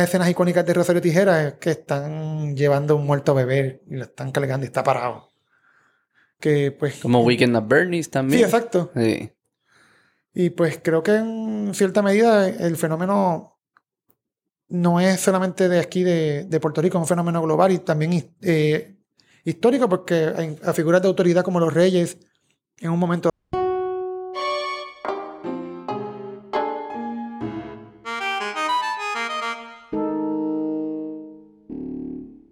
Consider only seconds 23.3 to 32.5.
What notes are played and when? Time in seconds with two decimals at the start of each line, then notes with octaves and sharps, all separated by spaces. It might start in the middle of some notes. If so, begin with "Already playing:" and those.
23.53 F#4
24.34 D5 C#6
25.05 D#3 G4
25.44 F3 C4
25.88 C3 G#3 G#4
26.53 D4 G#4 A4 C7
26.90 A#3 G#5
27.41 C#2 A2
28.06 A#3
28.20 G4
28.40 G#3
28.55 D#4
28.69 B5
28.82 A5
28.99 G#4
29.15 A#3
29.29 D#5
29.42 A#3
29.92 D#3 G#3 D#4 A4
31.69 D1